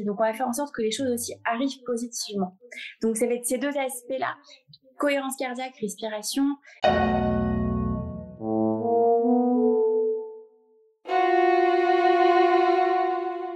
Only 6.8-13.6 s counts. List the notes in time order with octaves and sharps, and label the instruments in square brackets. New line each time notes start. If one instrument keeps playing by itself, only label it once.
[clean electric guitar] B1 E2 A3 F#4 D#5 F#5
[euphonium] A2
A#3
B3
A4
[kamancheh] F4 F#4